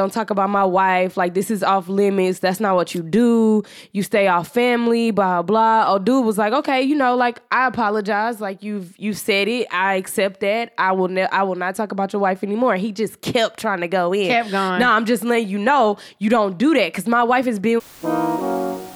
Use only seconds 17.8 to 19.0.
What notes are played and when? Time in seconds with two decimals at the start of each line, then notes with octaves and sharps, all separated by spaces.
18.01 E3 A#3 D#4
18.37 F#3 A#3 C#4 F#4